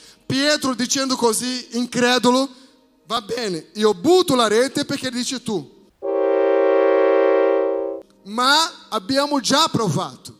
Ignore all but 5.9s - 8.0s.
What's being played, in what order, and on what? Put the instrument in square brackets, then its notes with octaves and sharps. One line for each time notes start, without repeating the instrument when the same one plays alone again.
[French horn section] E4 G4 A#4 C5 C#5